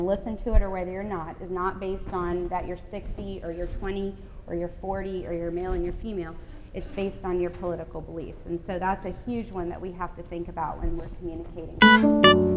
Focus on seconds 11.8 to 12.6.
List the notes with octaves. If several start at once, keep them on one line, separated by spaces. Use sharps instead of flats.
A3 B4
D4
F#2 D5